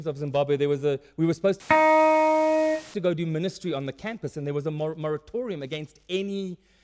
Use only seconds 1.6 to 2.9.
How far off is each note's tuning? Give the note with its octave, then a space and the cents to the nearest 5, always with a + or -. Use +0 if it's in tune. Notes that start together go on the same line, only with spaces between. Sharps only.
D#4 +10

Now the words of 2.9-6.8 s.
to go do ministry on the campus, and there was a mor- moratorium against any